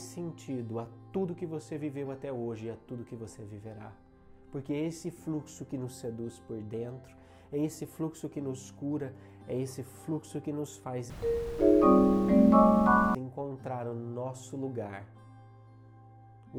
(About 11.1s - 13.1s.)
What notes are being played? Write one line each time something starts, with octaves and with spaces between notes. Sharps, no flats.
A#4
D#4 F4 G#4 C#5 E5
G3 C4 F4 D5 C#6 D#6
F#3 G3 A3 C4 D5
C#5 D#5 G#5 C#6 D6 E6
F#5 A5 B5 C#6 D6 F#6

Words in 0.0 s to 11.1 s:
sentido a tudo que você viveu até hoje e a tudo que você viverá. Porque esse fluxo que nos seduz por dentro, é esse fluxo que nos cura, é esse fluxo que nos faz